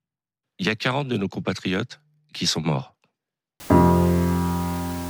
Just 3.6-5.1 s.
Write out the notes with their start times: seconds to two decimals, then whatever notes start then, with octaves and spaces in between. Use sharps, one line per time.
3.70 F2 C3 F3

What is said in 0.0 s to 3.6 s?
Il y a 40 de nos compatriotes qui sont morts,